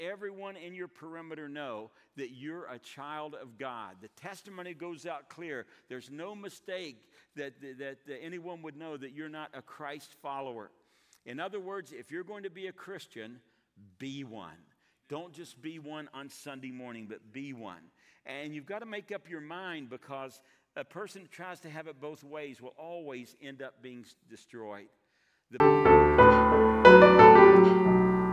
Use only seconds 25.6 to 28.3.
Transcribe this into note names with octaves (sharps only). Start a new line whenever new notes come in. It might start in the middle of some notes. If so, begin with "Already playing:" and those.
Already playing: D3 G4 A4
D2 A4
A2 B4
A3
F#3 B4
D5
A2 A4
G4
F#3
B1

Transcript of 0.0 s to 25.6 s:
everyone in your perimeter know that you're a child of God, the testimony goes out clear. There's no mistake that, that, that anyone would know that you're not a Christ follower. In other words, if you're going to be a Christian, be one. Don't just be one on Sunday morning, but be one. And you've got to make up your mind because a person that tries to have it both ways will always end up being destroyed. The